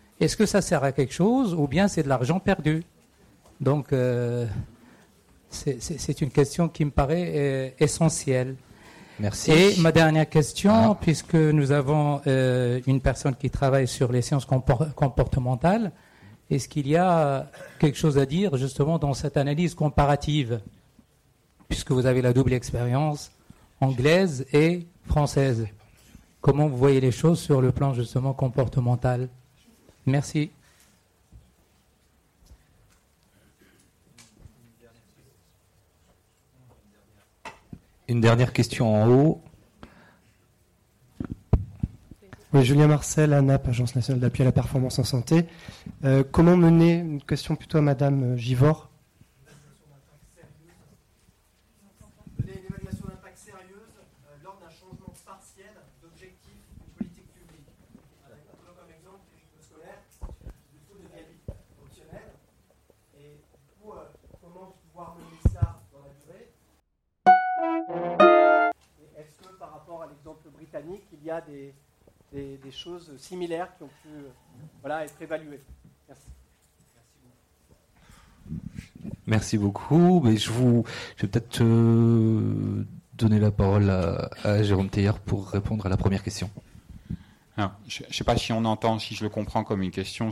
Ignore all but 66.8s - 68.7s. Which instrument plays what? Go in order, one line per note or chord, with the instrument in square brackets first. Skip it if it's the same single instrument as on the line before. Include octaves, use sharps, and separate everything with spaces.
[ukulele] F#5
[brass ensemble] E4
E2 F3
[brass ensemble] D#4 A4 F5 [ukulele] F4 D#5